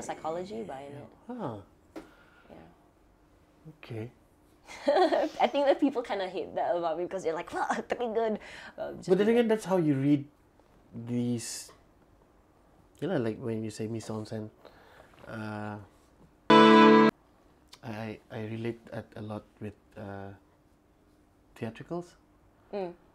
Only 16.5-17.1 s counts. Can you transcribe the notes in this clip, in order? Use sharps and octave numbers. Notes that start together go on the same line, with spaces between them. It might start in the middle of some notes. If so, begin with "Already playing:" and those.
Already playing: D3 A3 E4 B4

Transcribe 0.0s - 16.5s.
psychology behind it. Ah, Yeah. okay. I think that people kind of hate that about me because they're like, well, pretty good. Um, But then again, that's how you read these. You know, like when you say mise en scène, uh,